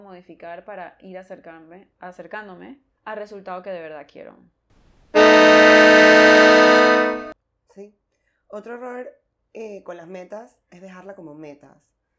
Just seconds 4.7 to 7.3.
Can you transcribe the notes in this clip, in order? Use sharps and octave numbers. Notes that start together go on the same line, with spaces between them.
A3 B3 D#4